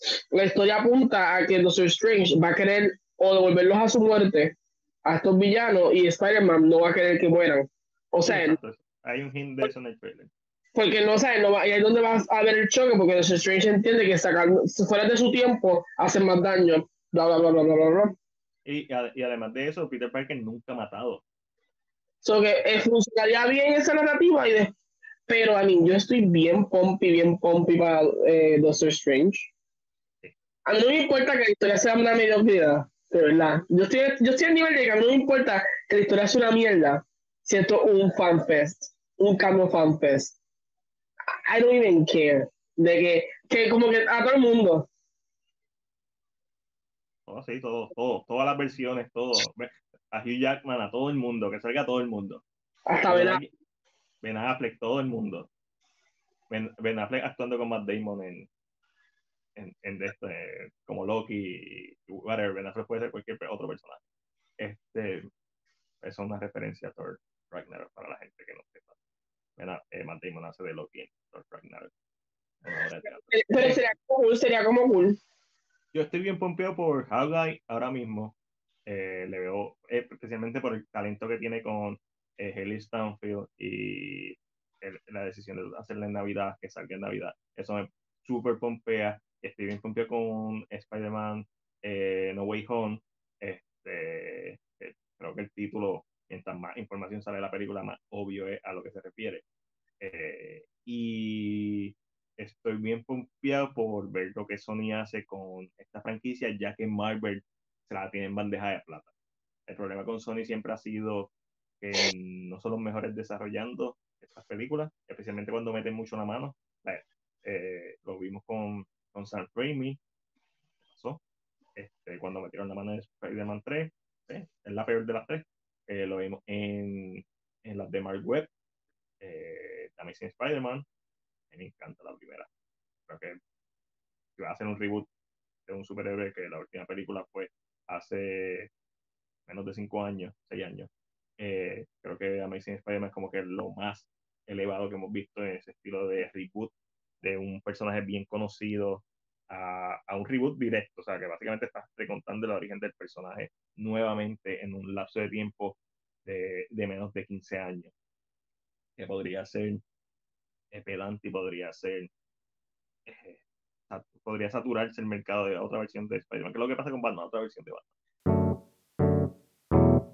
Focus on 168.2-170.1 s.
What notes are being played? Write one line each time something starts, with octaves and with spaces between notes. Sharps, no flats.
F#2 D3 A3
F#2 D3 A3
E2 B2 F#3 A3 E4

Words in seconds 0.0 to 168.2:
la historia apunta a que Doctor Strange va a querer o devolverlos a su muerte a estos villanos y Spider-Man no va a querer que mueran. O sea, hay un hint de eso en el trailer. Porque no sabes, no va, y ahí es donde vas a ver el choque, porque Doctor Strange entiende que sacando, fuera de su tiempo hacen más daño, bla, bla, bla, bla, bla, bla. Y, y además de eso, Peter Parker nunca ha matado. So que eh, funcionaría bien esa narrativa, y de, pero a mí yo estoy bien pompi, bien pompi para eh, Doctor Strange. A mí no me importa que la historia sea una mediocridad, de verdad. Yo estoy, yo estoy al nivel de que a mí no me importa que la historia sea una mierda, siento un fanfest, un cambio fanfest I don't even care. De que, que como que a todo el mundo. Oh, sí, todo, todo, todas las versiones, todo. A Hugh Jackman, a todo el mundo, que salga todo el mundo. Hasta Ben Affleck. Ben Affleck, todo el mundo. Ben, Affleck actuando con Matt Damon en, en, en este, como Loki, whatever. Ben Affleck puede ser cualquier otro personaje. Este, es una referencia a Thor Ragnarok para la gente que no sepa. Eh, Matt Damon hace de Loki Pero sería como cool, sería como cool. Yo estoy bien pompeado por Hawkeye ahora mismo. Eh, le veo, eh, especialmente por el talento que tiene con eh, Haley Stanfield y la decisión de hacerle en Navidad, que salga en Navidad. Eso me súper pompea. Bien pompeado con Spider-Man No Way Home. Este, creo que el título mientras más información sale de la película, más obvio es a lo que se refiere. Eh, y estoy bien pompeado por ver lo que Sony hace con esta franquicia, ya que Marvel se la tiene en bandeja de plata. El problema con Sony siempre ha sido que no son los mejores desarrollando estas películas, especialmente cuando meten mucho la mano. Eh, lo vimos con, con Sam Raimi, pasó? Este, cuando metieron la mano en Spider-Man 3, es la peor de las tres. Eh, lo vimos en, en las de Mark Webb, eh, Amazing Spider-Man. Me encanta la primera. Creo que va a hacer un reboot de un superhéroe que la última película fue hace menos de cinco años, seis años. Eh, creo que Amazing Spider-Man es como que lo más elevado que hemos visto en ese estilo de reboot de un personaje bien conocido a, a, un reboot directo, o sea, que básicamente estás recontando el origen del personaje nuevamente en un lapso de tiempo de, de menos de 15 años, que podría ser eh, pedante y podría ser, eh, podría saturarse el mercado de otra versión de Spider-Man, que es lo que pasa con Batman, otra versión de Batman.